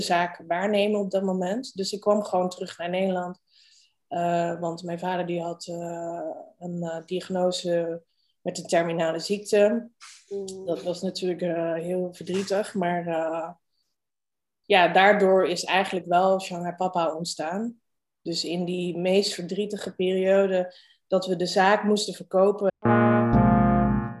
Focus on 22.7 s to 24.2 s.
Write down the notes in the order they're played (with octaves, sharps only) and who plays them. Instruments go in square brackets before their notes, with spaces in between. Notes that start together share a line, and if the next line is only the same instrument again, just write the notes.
[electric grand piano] A#2 [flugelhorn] G#3
[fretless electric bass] A#1 C3 G#3 [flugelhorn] F3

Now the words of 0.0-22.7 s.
zaak waarnemen op dat moment. Dus ik kwam gewoon terug naar Nederland. want mijn vader die had een diagnose met een terminale ziekte. Mm. Dat was natuurlijk heel verdrietig, maar ja, daardoor is eigenlijk wel Shanghai Papa ontstaan. Dus in die meest verdrietige periode dat we de zaak moesten verkopen.